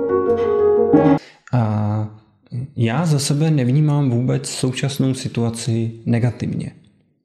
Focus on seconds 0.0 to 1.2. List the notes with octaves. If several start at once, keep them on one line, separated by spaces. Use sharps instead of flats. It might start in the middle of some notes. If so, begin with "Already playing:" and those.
Already playing: C#4 A#4
F#4
A#3
G#4
G#4
A#3
D#3 C#4